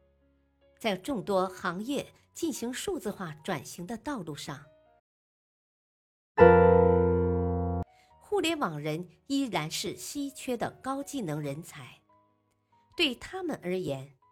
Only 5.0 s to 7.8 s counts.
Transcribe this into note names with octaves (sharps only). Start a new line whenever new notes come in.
F2 A#4 B4 A5 A6